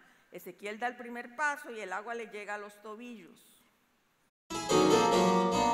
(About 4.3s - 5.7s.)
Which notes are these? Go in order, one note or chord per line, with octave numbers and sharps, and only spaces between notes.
E4 G#4
D3 D#3 F#3 C#4 G#4 C5
F3 A#3 C4 G#4 A4
F3 F#3 A#3 F4 G4
A#3 B3 D4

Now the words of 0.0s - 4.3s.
Ezequiel da el primer paso y el agua le llega a los tobillos.